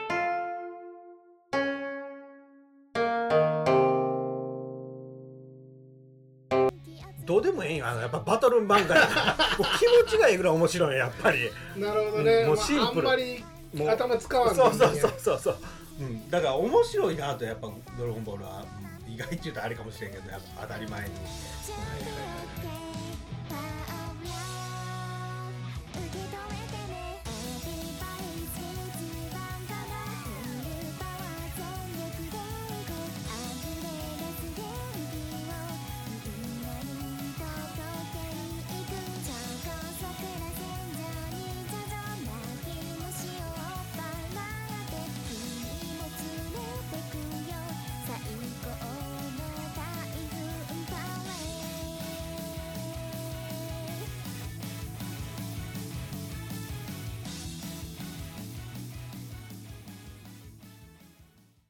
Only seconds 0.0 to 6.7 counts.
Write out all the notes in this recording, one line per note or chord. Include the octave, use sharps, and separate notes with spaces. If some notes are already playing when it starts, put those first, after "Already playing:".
Already playing: A4
F4
C#4
A#3
D#3
C3
C3